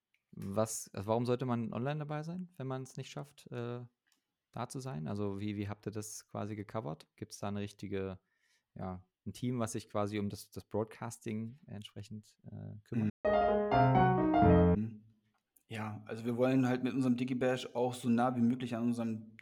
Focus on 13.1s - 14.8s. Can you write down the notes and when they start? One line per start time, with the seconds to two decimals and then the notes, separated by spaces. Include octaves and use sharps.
13.25 G#3 D#5
13.33 F5
13.41 D#5
13.48 G#3
13.71 C3 F5
13.95 F#3 F#5
14.18 D#4
14.34 F5
14.42 F2
14.50 D#5